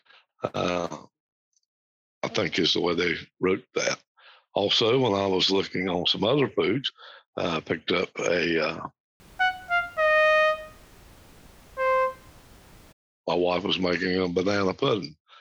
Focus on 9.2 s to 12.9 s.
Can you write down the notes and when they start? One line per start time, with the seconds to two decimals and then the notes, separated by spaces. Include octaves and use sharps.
9.40 F#5
9.70 F5
9.99 D#5
11.78 C5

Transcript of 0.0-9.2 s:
Uh, I think is the way they wrote that. Also, when I was looking on some other foods, I picked up a, uh,